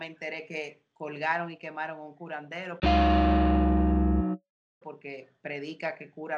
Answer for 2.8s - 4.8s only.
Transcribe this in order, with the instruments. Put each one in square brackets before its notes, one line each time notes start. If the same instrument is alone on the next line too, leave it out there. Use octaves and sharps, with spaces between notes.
[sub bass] C#2 [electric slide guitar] F#3 D#4 F5